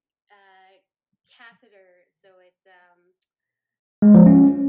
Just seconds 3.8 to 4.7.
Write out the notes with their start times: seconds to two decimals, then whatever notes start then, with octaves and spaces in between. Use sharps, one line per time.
4.02 G#3
4.14 F3
4.26 C#4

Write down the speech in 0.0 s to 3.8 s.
uh, catheter. So it's um,